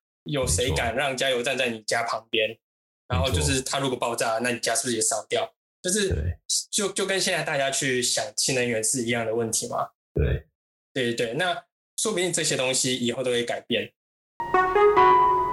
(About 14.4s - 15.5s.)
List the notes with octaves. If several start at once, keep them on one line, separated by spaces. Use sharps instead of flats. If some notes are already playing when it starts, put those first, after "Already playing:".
Already playing: A#5
F#4
G#4
F#4 B5